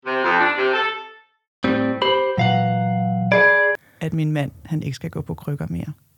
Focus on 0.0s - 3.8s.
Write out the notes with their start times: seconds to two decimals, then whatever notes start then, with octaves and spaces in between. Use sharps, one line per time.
0.05 C3
0.24 F2
0.40 D4
0.56 C3
0.72 A4
1.64 A2 G3 C4
2.02 G4 C5 B5
2.37 A#2 E3 F#3 F5 F#5
3.32 G#4 D5 B5 G#6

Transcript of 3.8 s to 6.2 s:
at min mand han ikke skal gå på krykker mere.